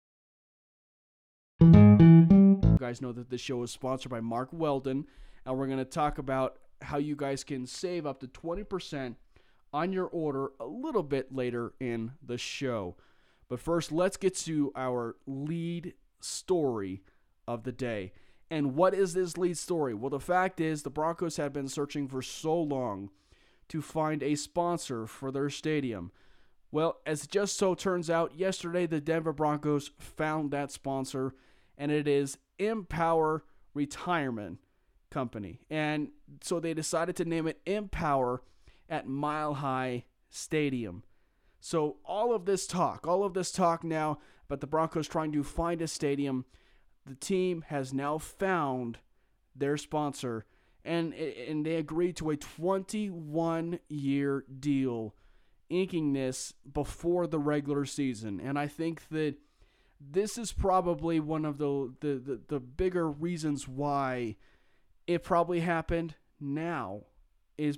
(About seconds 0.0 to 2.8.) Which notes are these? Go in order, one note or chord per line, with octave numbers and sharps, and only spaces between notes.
E3
G#2
E3
G3
A1